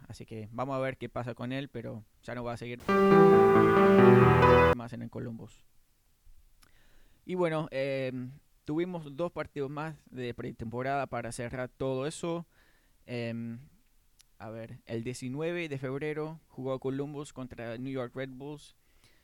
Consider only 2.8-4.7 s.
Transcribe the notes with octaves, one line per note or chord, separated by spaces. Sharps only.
G3 G4
E3 G4
A2
A2
G3
B2
E2
E2 B4